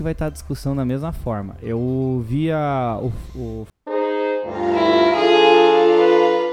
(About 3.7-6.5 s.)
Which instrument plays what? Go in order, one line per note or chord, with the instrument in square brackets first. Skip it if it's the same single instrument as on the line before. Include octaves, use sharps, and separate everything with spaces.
[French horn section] D#4 G#4 C5
[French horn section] D2 G2 [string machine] F4 F5 A#5
[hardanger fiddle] E4
[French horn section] F3 D4 A4 [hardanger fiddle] G#4
[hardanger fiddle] B4